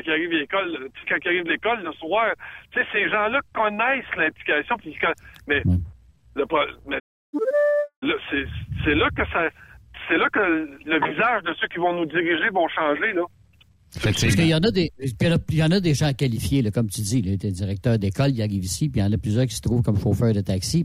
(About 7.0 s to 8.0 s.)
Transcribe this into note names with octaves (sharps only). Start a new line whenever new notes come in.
D4
A4
C5
D5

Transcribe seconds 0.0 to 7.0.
ils arrivent à l'école, quand ils arrivent à l'école le soir. Tu sais, ces gens-là connaissent l'éducation, mais, le mais